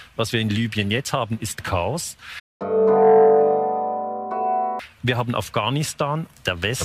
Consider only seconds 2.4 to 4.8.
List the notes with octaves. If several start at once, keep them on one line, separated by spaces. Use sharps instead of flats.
G2 A3 D#5 C#6
D3 B3 D4 F4
D5 D#5
F#4 B4 E5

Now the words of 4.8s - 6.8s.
Wir haben Afghanistan, der Westen.